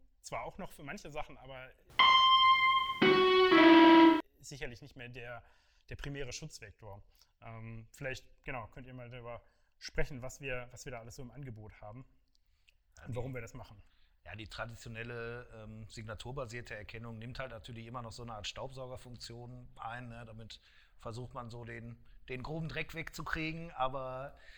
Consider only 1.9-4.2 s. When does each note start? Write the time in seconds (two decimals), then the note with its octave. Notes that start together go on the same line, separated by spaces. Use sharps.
2.00 C6
3.03 F#4
3.52 D#4 E4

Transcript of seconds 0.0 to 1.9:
zwar auch noch für manche Sachen, aber